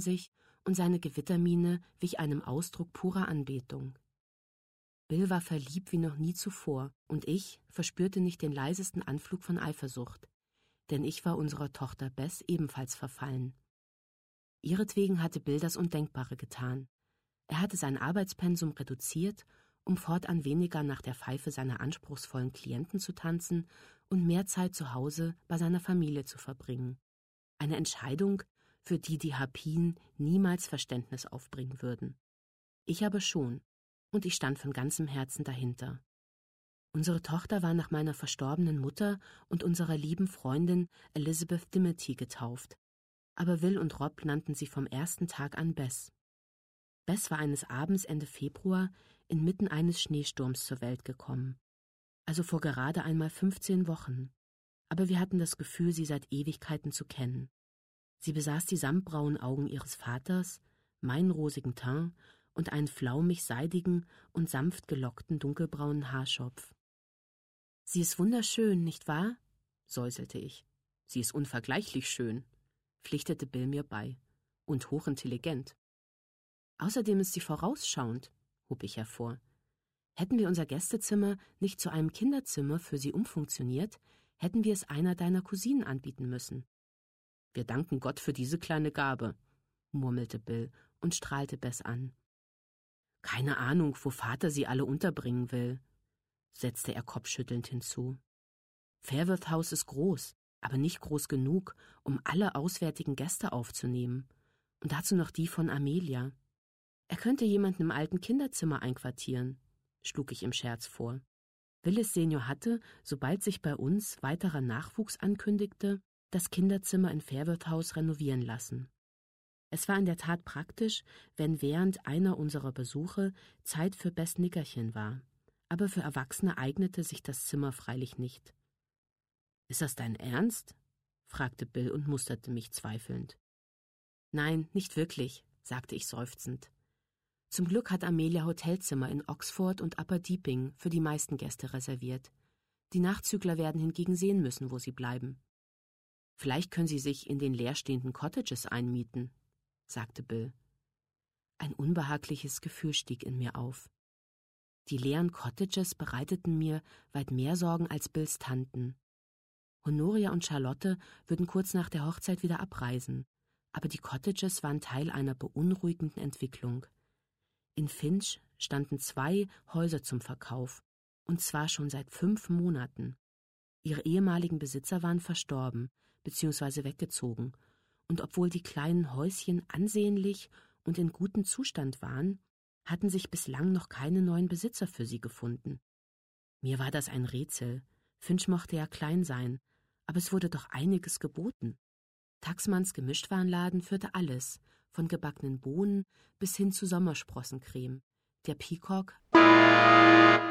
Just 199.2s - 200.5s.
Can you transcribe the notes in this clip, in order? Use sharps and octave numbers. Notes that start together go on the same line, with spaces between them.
A#2 G#3 E4 F4 D#5